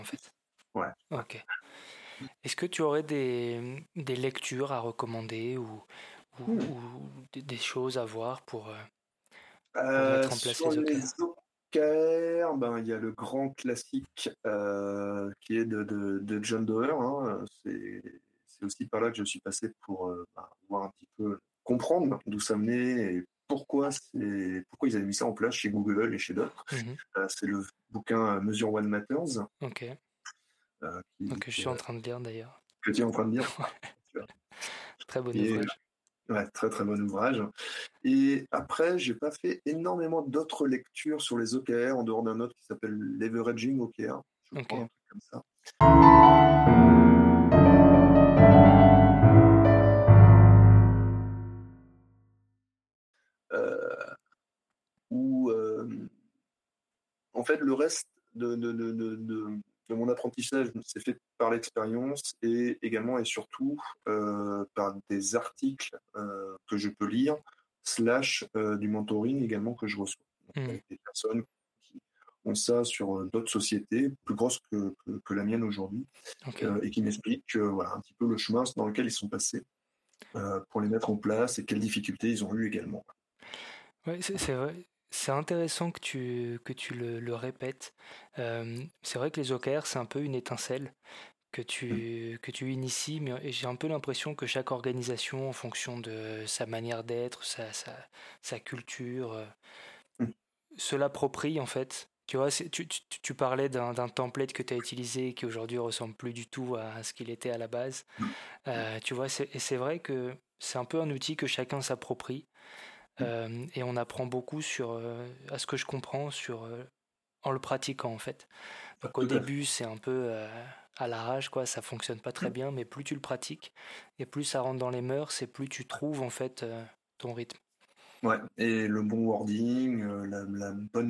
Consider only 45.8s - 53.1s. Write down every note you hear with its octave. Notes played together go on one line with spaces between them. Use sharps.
D2 C#3 E3 A#5 C6
A5 B5
E5 F#5
E2 C3 F3 A#3
F#1 F#2 D3 F3 D#5
D5
D#5
D5
D#5
G#1 F#2 D3 G3 D5 E5
E5 F#5
F5 G5
E5 F#5
A1 G#2 E3
D5 E5
G#1 G#2 F3 G#3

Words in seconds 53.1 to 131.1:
Euh, où euh, en fait le reste de, de, de, de, mon apprentissage s'est fait par l'expérience et également et surtout par des articles que je peux lire slash euh, du mentoring également que je reçois. Hmm. Des personnes qui ont ça sur euh, d'autres sociétés plus grosses que, que, la mienne aujourd'hui euh, et qui m'expliquent voilà, un petit peu le chemin dans lequel ils sont passés pour les mettre en place et quelles difficultés ils ont eu également. Ouais, c'est vrai. C'est intéressant que tu, que tu le, le répètes. c'est vrai que les OKR, c'est un peu une étincelle que tu, que tu inities, mais j'ai un peu l'impression que chaque organisation, en fonction de sa manière d'être, sa, sa, sa, culture, euh, mm. se l'approprie en fait. Tu vois, tu, tu, tu, parlais d'un template que tu as utilisé qui aujourd'hui ressemble plus du tout à ce qu'il était à la base. Mm. Euh, tu vois, et c'est vrai que c'est un peu un outil que chacun s'approprie. Euh, et on apprend beaucoup sur, à ce que je comprends, sur en le pratiquant en fait. Donc au début c'est un peu euh, à l'arrache quoi, ça fonctionne pas très mm. bien, mais plus tu le pratiques et plus ça rentre dans les mœurs et plus tu trouves en fait euh, ton rythme. Ouais, et le bon wording, euh, la, bonne